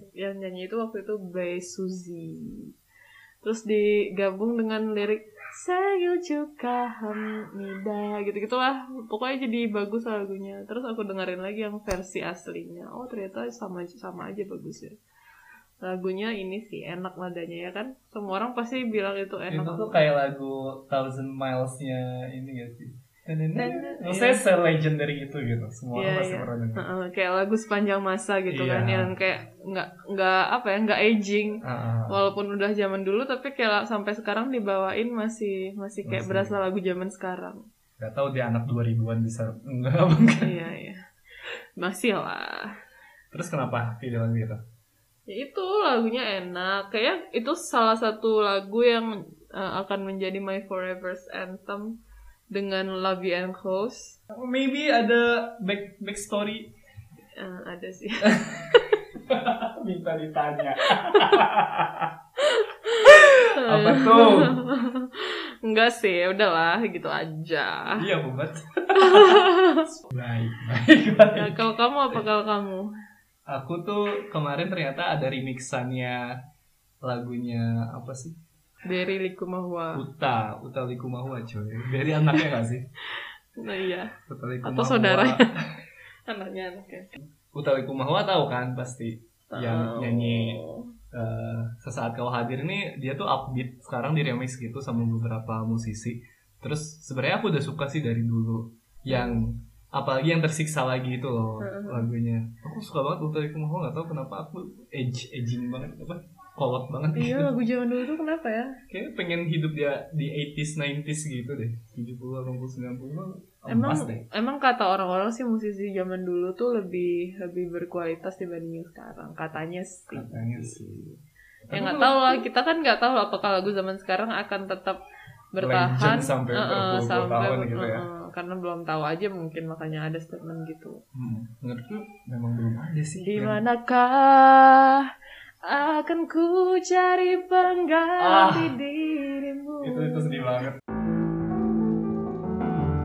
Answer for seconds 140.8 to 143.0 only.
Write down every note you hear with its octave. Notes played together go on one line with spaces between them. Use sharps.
A1
E3
A1
A2
F#4
A1 G4
E3
A4
A1
G4
A2
G4
E2 F#4
F#3 A3
E2 A3
D3 G3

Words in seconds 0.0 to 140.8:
Yang nyanyi itu waktu itu Bae Suzy. Terus digabung dengan lirik juga hamida gitu gitulah pokoknya jadi bagus lagunya. Terus aku dengerin lagi yang versi aslinya. Oh ternyata sama sama aja bagus ya lagunya ini sih enak nadanya ya kan? Semua orang pasti bilang itu enak. Itu tuh kayak lagu Thousand Miles-nya ini gak sih? Maksudnya Iya. se-legendary itu gitu. Semua Iya, orang pasti iya. pernah denger. Heeh, kayak lagu sepanjang masa gitu Iya. kan yang kayak nggak nggak apa ya nggak aging walaupun udah zaman dulu tapi kayak sampai sekarang dibawain masih masih kayak Masih. berasa lagu zaman sekarang Gak tau dia anak 2000-an bisa enggak apa enggak. iya iya masih lah Terus kenapa video lagu itu? ya itu lagunya enak kayak itu salah satu lagu yang uh, akan menjadi my forever's anthem dengan Love You and Close Maybe ada back back story Uh, ada sih minta ditanya. Apa tuh? enggak sih udahlah gitu aja Iya, buat. baik, baik, baik. ya, kalau kamu apa kalau kamu Aku tuh kemarin ternyata ada remixannya lagunya apa sih? Dari Likumahua. Uta, Uta Likumahua coy. Dari anaknya gak sih? nah iya. Uta Likumahua. atau saudaranya. Anaknya anaknya. Uta Likumahua tahu kan pasti yang Tahu. nyanyi uh, sesaat kau hadir ini dia tuh upbeat. Sekarang di remix gitu sama beberapa musisi. Terus sebenarnya aku udah suka sih dari dulu yang apalagi yang tersiksa lagi itu loh lagunya. Aku suka banget untuk itu mau nggak tahu kenapa aku edge edging banget. Apa kolot banget iya lagu zaman dulu tuh kenapa ya kayak pengen hidup dia di 80s 90s gitu deh 70 80 90 emang deh. emang kata orang-orang sih musisi zaman dulu tuh lebih lebih berkualitas dibanding yang sekarang katanya sih katanya sih ya nggak tahu lah kita kan nggak tahu apakah lagu zaman sekarang akan tetap bertahan sampai uh, sampai tahun gitu ya. Uh, karena belum tahu aja mungkin makanya ada statement gitu. Hmm, menurutku memang belum ada sih. Di manakah akan ku cari pengganti ah, dirimu? Itu itu sedih banget,